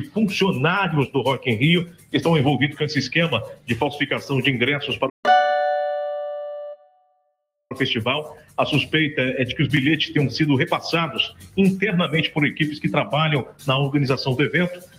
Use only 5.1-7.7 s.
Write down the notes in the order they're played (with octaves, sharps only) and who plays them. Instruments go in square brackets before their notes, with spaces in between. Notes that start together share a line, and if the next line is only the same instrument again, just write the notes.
[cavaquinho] D5 F#5